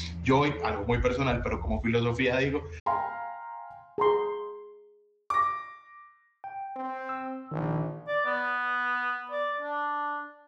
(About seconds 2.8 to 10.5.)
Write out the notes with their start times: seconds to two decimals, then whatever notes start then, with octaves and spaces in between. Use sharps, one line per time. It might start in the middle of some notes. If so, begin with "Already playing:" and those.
2.86 F5 G5 G#5 A#5 C6
3.98 G#4 A#5 C6
5.30 D6 A#6
6.44 G5
6.76 C4
7.09 E6
7.51 A#1 D#3
8.08 D5
8.25 B3
9.31 D5
9.61 D4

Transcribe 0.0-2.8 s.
Yo hoy, algo muy personal, pero como filosofía digo,